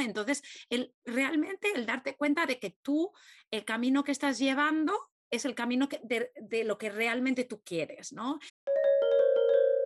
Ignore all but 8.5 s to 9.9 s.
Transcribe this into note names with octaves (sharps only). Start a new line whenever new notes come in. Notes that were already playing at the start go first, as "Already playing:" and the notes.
C#5
D#5
C#5
A#4
C#5
C5
A#4
C#5
C5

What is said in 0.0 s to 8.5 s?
Entonces, el, realmente el darte cuenta de que tú, el camino que estás llevando, es el camino de, lo que realmente tú quieres, ¿no?